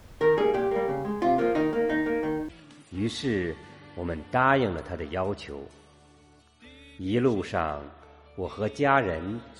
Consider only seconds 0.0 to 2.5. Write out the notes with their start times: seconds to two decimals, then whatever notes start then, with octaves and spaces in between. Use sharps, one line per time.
0.21 D#3 A#4
0.37 G3 A#3 G#4
0.54 A#2 G4
0.71 G3 A#3
0.88 C#3
1.05 G#3
1.22 C3 F4
1.38 F3 A#3 F4
1.55 D#3 D#4
1.73 A#3
1.89 D#3 D#4
2.06 A#3
2.23 D#3